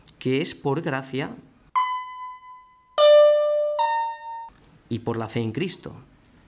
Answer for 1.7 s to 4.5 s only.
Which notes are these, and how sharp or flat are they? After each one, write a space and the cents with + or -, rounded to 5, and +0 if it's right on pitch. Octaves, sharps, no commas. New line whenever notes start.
B5 +30
D5 +20
A#5 -30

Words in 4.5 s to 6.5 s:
y por la fe en Cristo.